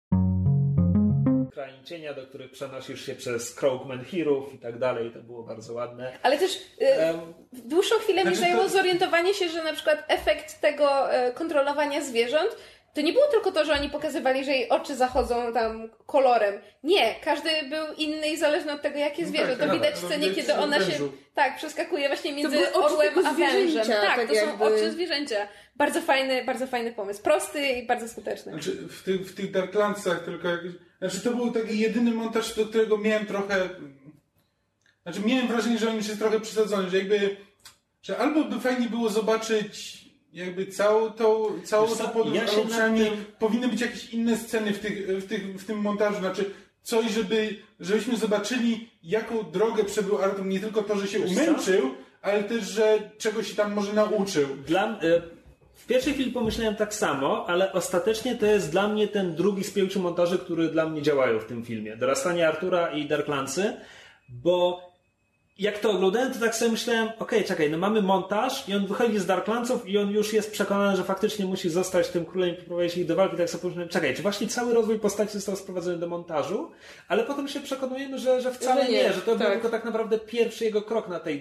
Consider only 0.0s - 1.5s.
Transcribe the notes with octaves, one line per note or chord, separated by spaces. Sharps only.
F#2 F#3
C#3
F#2 F3
G#3
C#3
C4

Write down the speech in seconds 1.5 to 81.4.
krain cienia, do których przenosisz się przez Krogman Heroów i tak dalej. To było bardzo ładne. Ale też y, Em, dłuższą chwilę mi Znaczy zajęło to- zorientowanie się, że na przykład efekt tego e, kontrolowania zwierząt to nie było tylko to, że oni pokazywali, że jej oczy zachodzą tam kolorem. Nie, każdy był inny i zależny od tego, jakie No zwierzę. tak, to tak, widać w no scenie, kiedy ona się tak przeskakuje właśnie między orłem a wężem. zwierzęcia, Tak, tak to są jakby. oczy zwierzęcia. Bardzo fajny, bardzo fajny pomysł. Prosty i bardzo skuteczny. Znaczy, w, tych, w tych Darklandsach tylko jakiś... Znaczy, to był taki jedyny montaż, do którego miałem trochę... Znaczy, miałem wrażenie, że on już jest trochę przesadzony, że jakby... Że albo by fajnie było zobaczyć jakby całą tą, całą Wiesz tą co, podróż, ja albo przynajmniej tym- powinny być jakieś inne sceny w, tych, w, tych, w tym montażu, znaczy coś, żeby, żebyśmy zobaczyli, jaką drogę przebył Artur, nie tylko to, że się Wiesz co? umęczył, ale też, że czegoś się tam może nauczył. Dla, y, w pierwszej chwili pomyślałem tak samo, ale ostatecznie to jest dla mnie ten drugi z pięciu montaży, które dla mnie działają w tym filmie. Dorastanie Artura i Darklandsy, bo jak to oglądałem, to tak sobie myślałem, okej, czekaj, no mamy montaż i on wychodzi z Darklandsów i on już jest przekonany, że faktycznie musi zostać tym królem i poprowadzić ich do walki, tak sobie pomyślałem, czekaj, czy właśnie cały rozwój postaci został sprowadzony do montażu, ale potem się przekonujemy, że, że wcale Że nie, nie, że to był tak. tylko tak naprawdę pierwszy jego krok na tej